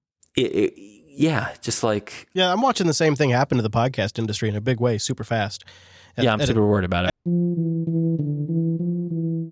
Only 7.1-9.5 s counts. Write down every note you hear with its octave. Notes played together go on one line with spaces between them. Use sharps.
F3
E3
E3
D3
E3
F3
E3